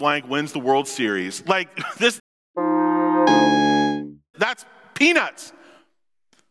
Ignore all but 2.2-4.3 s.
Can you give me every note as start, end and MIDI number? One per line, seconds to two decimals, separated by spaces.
2.58 3.64 53
2.58 3.64 63
3.28 4.16 38
3.28 3.96 80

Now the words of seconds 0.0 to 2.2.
blank wins the World Series. Like, this,